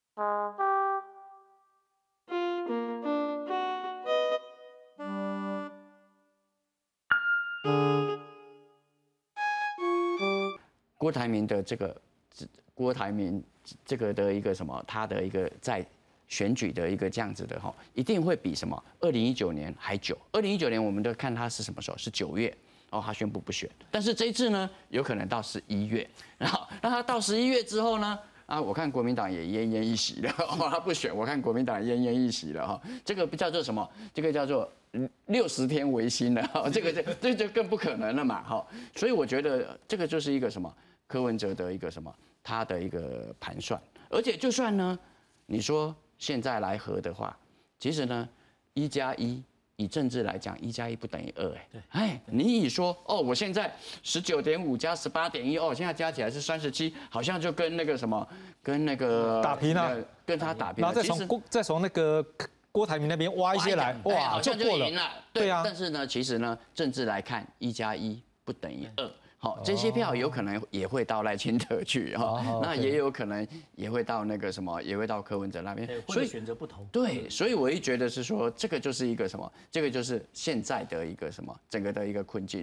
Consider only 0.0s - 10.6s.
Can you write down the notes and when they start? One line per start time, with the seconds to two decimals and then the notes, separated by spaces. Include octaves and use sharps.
0.18 G#3
0.59 G4
2.29 F4
2.68 A#3
3.03 D4
3.47 F#4
4.04 B4 D#5
4.99 G3 D4
7.11 F6
7.64 D3 G#4
9.38 G#5
9.80 F4 C#6
10.19 G3 D6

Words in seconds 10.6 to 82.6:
郭台铭的这个郭台铭这个的一个什么，他的一个在选举的一个这样子的哈，一定会比什么二零一九年还久。二零一九年我们都看他是什么时候？是九月哦，他宣布不选。但是这一次呢，有可能到十一月，然后那他到十一月之后呢？啊，我看国民党也奄奄一息了，他不选，我看国民党奄奄一息了哈。这个不叫做什么？这个叫做六十天维新了，这个这这就更不可能了嘛哈。所以我觉得这个就是一个什么柯文哲的一个什么他的一个盘算，而且就算呢，你说现在来合的话，其实呢一加一。以政治来讲，一加一不等于二，哎，哎，你以说哦，我现在十九点五加十八点一，哦，现在加起来是三十七，好像就跟那个什么，跟那个打平了，跟他打平，然后再从郭再从那个郭台铭那边挖一些来，哇，好像就赢了，对啊。但是呢，其实呢，政治来看，一加一不等于二，好，这些票有可能也会到赖清德去 哈，哦那也有可能也会到那个什么，也会到柯文哲那边，所以选择不同。对，所以我一觉得是说，这个就是一个什么？这个就是现在的一个什么？整个的一个困境。